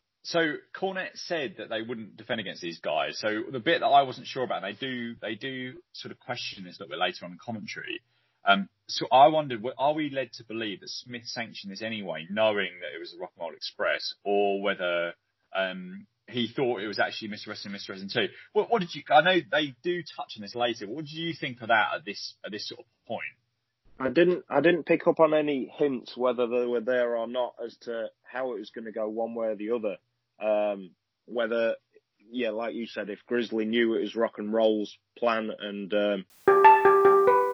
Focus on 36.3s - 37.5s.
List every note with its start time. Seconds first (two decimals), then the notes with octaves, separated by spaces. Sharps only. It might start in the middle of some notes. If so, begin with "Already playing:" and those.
36.48 G4
36.64 A5
36.85 G4
37.05 G4
37.27 B4